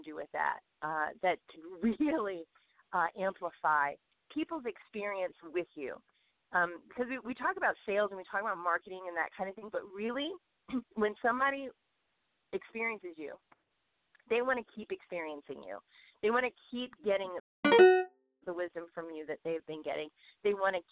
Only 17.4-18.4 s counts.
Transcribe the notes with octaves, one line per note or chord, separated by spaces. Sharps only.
D4
A#4
F#4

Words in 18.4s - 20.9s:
the wisdom from you that they've been getting. They want to